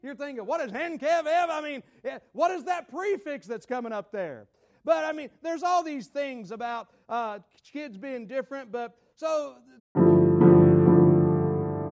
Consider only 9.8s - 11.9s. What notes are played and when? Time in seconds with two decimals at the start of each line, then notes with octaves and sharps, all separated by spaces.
9.95 G2 D3 F3 A3 E4
10.39 G2 D3 F3 A3 E4
10.86 D3 F3 A3 E4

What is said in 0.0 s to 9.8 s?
You're thinking, what is Han, Kev, Ev? I mean, what is that prefix that's coming up there? But I mean, there's all these things about uh, kids being different, but so